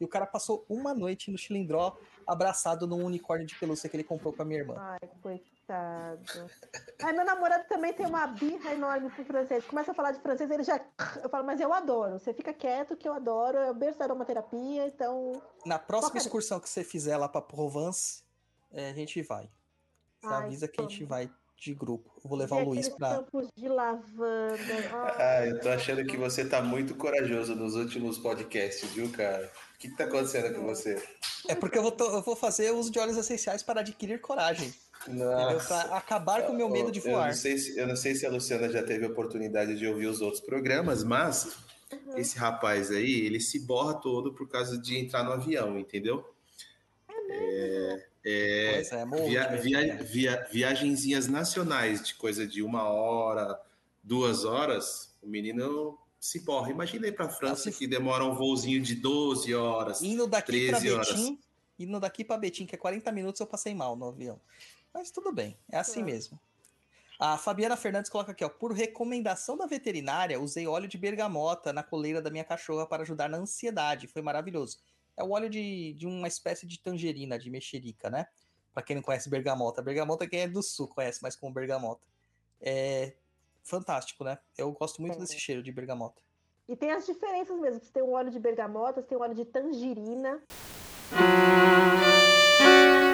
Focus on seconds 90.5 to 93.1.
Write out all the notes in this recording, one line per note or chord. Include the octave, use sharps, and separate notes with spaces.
F3 F#3
D5
C#4 F#4